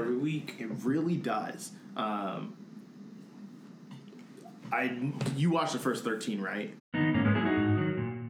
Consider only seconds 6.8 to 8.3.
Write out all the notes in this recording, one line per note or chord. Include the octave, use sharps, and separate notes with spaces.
D#3 F#3 B3 D#4
G#2 A#3 C#4
G#3 B3
F#3 E4 G#4
D#4 F#4
G#2
D#3 F#3
A#2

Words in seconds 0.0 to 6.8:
every week. It really does. Um, I you watched the first thirteen, right?